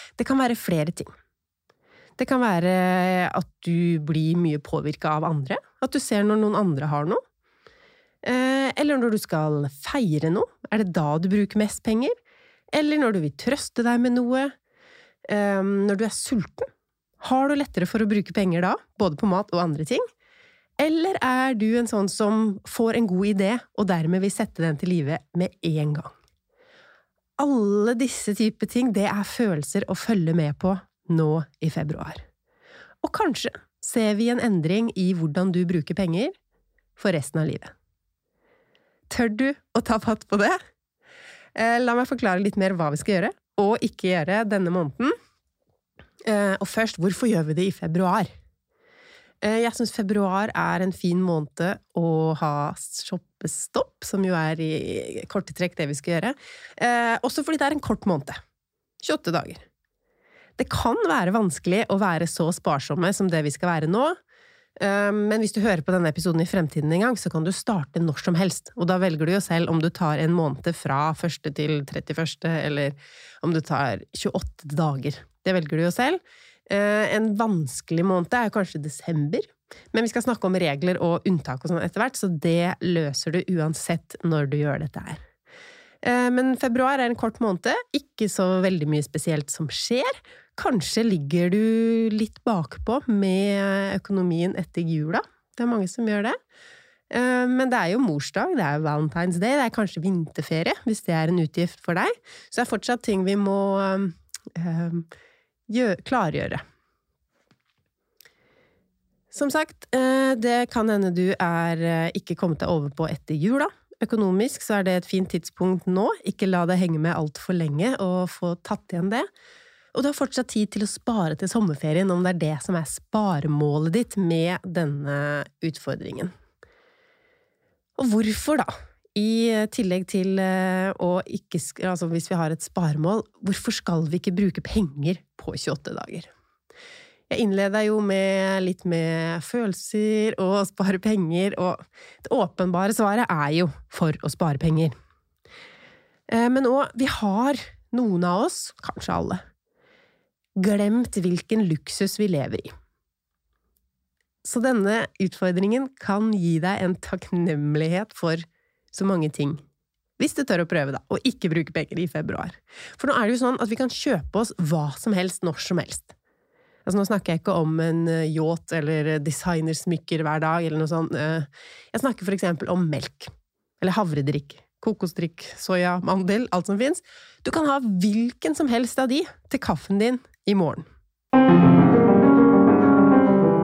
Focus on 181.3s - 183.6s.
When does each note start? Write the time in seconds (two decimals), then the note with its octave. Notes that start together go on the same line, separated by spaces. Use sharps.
181.33 C4
181.48 F3
181.63 C3
181.78 G#2
181.93 A#3
182.08 G3
182.23 C#4
182.37 A#3
182.53 G3
182.67 G#2
182.82 C#4
182.97 G3
183.12 C4
183.27 G3
183.42 E3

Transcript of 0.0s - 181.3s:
Det kan være flere ting. Det kan være at du blir mye påvirka av andre. At du ser når noen andre har noe. Eh, eller når du skal feire noe. Er det da du bruker mest penger? Eller når du vil trøste deg med noe? Eh, når du er sulten? Har du lettere for å bruke penger da, både på mat og andre ting? Eller er du en sånn som får en god idé, og dermed vil sette den til live med en gang? Alle disse typer ting, det er følelser å følge med på nå i februar. Og kanskje ser vi en endring i hvordan du bruker penger for resten av livet. Tør du å ta fatt på det? Eh, la meg forklare litt mer hva vi skal gjøre og ikke gjøre denne måneden. Eh, og først, hvorfor gjør vi det i februar? Eh, jeg syns februar er en fin måned å ha shoppestopp, som jo er i korte trekk det vi skal gjøre. Også fordi det er en kort måned. 28 dager. Det kan være vanskelig å være så sparsomme som det vi skal være nå, men hvis du hører på denne episoden i fremtiden en gang, så kan du starte når som helst. Og da velger du jo selv om du tar en måned fra 1. til 31., eller om du tar 28 dager. Det velger du jo selv. Ehm, en vanskelig måned er kanskje desember. Men vi skal snakke om regler og unntak og sånn etter hvert, så det løser du uansett når du gjør dette her. Ehm, men februar er en kort måned, ikke så veldig mye spesielt som skjer. Kanskje ligger du litt bakpå med økonomien etter jula. Det er mange som gjør det. Eh, men det er jo morsdag, det er Valentine's Day, det er kanskje vinterferie, hvis det er en utgift for deg. Så det er fortsatt ting vi må øh, klargjøre. Som sagt, det kan hende du er ikke kommet deg over på etter jula. Økonomisk så er det et fint tidspunkt nå, ikke la det henge med altfor lenge og få tatt igjen det. Og du har fortsatt tid til å spare til sommerferien om det er det som er sparemålet ditt med denne utfordringen. Og hvorfor, da? I tillegg til eh, å ikke Altså hvis vi har et sparemål, hvorfor skal vi ikke bruke penger på 28 dager? Jeg innleda jo med litt med følelser og spare penger, og det åpenbare svaret er jo for å spare penger. Eh, men òg, vi har, noen av oss, kanskje alle, glemt hvilken luksus vi lever i. Så denne utfordringen kan gi deg en takknemlighet for så mange ting. Hvis du tør å prøve, da, og ikke bruke penger i februar. For nå er det jo sånn at vi kan kjøpe oss hva som helst når som helst. Altså, nå snakker jeg ikke om en eh, yacht eller designersmykker hver dag, eller noe sånt. Eh, jeg snakker for eksempel om melk. Eller havredrikk. Kokosdrikk, soya, mandel, alt som fins. Du kan ha hvilken som helst av de til kaffen din i morgen.